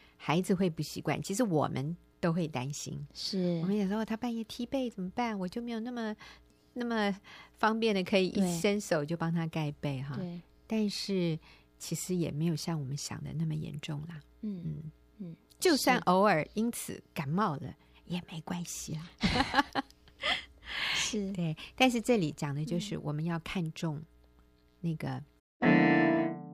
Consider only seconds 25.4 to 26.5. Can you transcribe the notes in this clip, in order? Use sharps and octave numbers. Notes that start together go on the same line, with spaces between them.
D3 F3 G#3 A#3 B3 D#4 E4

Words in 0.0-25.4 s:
孩子会不习惯，其实我们都会担心，是。我们有时候他半夜踢被怎么办？我就没有那么那么方便的可以一伸手就帮他盖被哈，对，但是。其实也没有像我们想的那么严重啦。嗯嗯嗯，就算偶尔因此感冒了也没关系啦。是， 对。但是这里讲的就是我们要看重那个